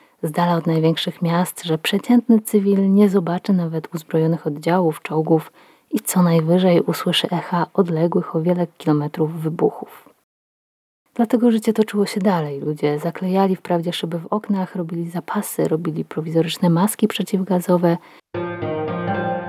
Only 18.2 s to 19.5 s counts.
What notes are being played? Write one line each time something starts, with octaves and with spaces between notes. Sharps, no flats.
F3
D#3
F3
G3
F3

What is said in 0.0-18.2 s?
z dala od największych miast, że przeciętny cywil nie zobaczy nawet uzbrojonych oddziałów, czołgów i co najwyżej usłyszy echa odległych o wiele kilometrów wybuchów. Dlatego życie toczyło się dalej. Ludzie zaklejali wprawdzie szyby w oknach, robili zapasy, robili prowizoryczne maski przeciwgazowe,